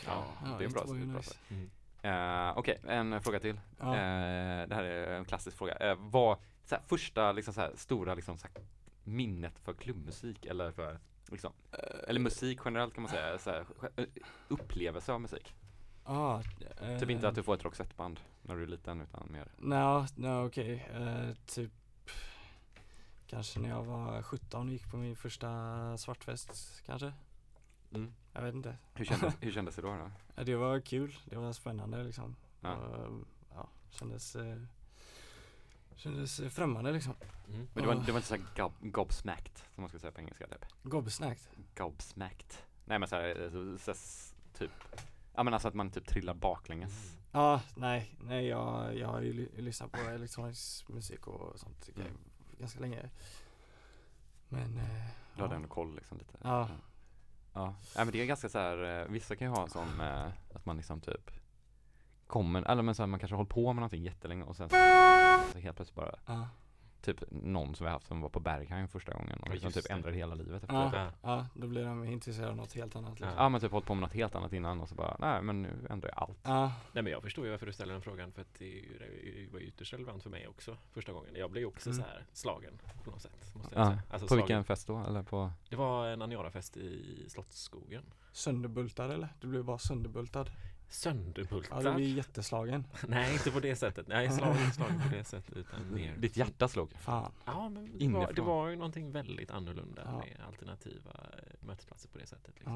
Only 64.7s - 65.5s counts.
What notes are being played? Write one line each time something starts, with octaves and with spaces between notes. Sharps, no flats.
F#4 C#6